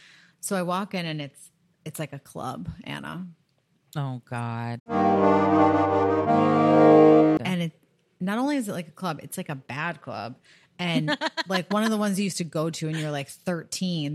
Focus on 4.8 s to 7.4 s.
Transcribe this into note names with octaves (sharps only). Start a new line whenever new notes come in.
G2 D#3 A#3
D4
D#4
D4
D4
D4
D#4
G#2 D#3 A#3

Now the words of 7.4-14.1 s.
And it not only is it like a club, it's like a bad club and like one of the ones you used to go to and you're like 13